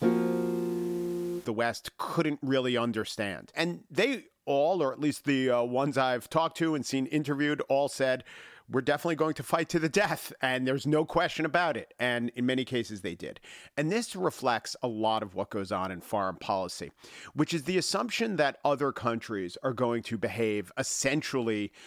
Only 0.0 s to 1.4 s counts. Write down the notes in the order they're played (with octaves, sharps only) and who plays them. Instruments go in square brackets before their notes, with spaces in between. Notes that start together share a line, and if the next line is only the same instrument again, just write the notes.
[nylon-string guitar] F3 A#3 C4 F4 F#4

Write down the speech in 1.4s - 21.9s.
the West couldn't really understand. And they all, or at least the uh, ones I've talked to and seen interviewed, all said, we're definitely going to fight to the death. And there's no question about it. And in many cases, they did. And this reflects a lot of what goes on in foreign policy, which is the assumption that other countries are going to behave essentially